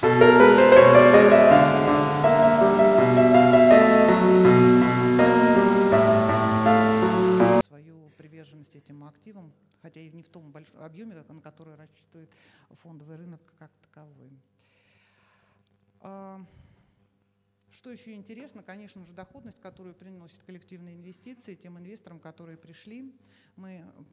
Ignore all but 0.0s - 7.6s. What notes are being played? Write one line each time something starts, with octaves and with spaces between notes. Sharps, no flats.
B2 A4
A#4
G#3 B4
C5
C5
B2 C#5
D5
G#3 D#5
E5
D3 F5
D3
A#3 E5
E5
G3
E5
B2
E5
B2 F5
E5
A3 D#5
F#3
B2
B2
A#3 D#5
G3
A2 E5
A2
A3 F5
F#3
A#2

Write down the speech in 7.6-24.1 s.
свою приверженность этим активам, хотя и не в том большом объеме, на который рассчитывает фондовый рынок как таковой. Что еще интересно, конечно же, доходность, которую приносят коллективные инвестиции тем инвесторам, которые пришли. Мы